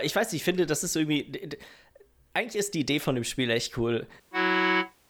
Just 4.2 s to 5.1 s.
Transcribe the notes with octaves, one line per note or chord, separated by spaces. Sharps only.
F#3 E4 F#4 F#5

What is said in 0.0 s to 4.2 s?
Ich weiß nicht, ich finde, das ist irgendwie. Eigentlich ist die Idee von dem Spiel echt cool.